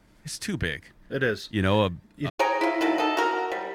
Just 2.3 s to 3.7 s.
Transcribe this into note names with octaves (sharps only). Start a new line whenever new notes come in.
G#4 C#5 G5 A#5
E4 F4
D#3 F#3 A3
D#4 A4
F#4 A#4
G3